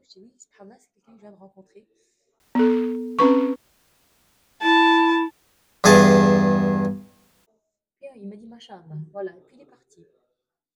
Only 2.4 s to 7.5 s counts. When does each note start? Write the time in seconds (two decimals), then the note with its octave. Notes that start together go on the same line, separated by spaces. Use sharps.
2.55 B3 A4
3.19 C4 C#4 B4 C#6
4.62 E4 A5
5.84 E2 G2 G#4 A5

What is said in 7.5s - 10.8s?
Puis euh, il m'a dit Machallah, voilà. Et puis il est parti.